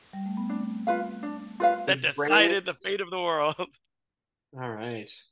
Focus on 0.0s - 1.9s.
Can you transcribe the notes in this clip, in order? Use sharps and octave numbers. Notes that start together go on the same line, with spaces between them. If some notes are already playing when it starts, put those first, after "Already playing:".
G3
A3
B3
A3 C4 D4
F4 B4 F5
D4
F4 B4 F5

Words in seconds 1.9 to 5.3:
that decided Grand- the fate of the world. All right.